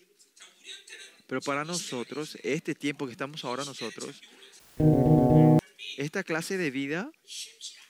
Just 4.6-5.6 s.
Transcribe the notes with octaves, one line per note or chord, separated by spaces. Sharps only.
B2 D#3
C#3
D#3
C#3
D#3